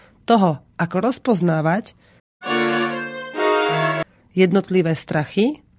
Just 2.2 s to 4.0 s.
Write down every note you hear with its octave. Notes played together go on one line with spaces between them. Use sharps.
D3 A#3 F4 C#5 D5 F#5
C5
D#4 F#4 G#4 A#4 F5
D#3 E4 C#5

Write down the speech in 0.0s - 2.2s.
toho, ako rozpoznávať,